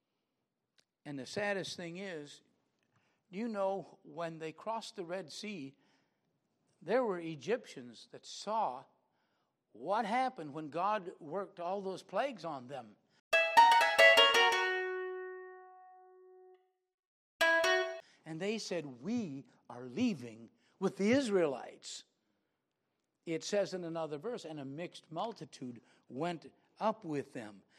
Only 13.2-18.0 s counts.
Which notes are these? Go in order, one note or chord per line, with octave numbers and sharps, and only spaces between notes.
E5 G#5
F#5 A#5
F#5
E5 G#5
C#5 E5
A#4 C#5
F#4 A#4
F#4
E4
F#4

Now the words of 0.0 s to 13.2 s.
And the saddest thing is, you know, when they crossed the Red Sea, there were Egyptians that saw what happened when God worked all those plagues on them.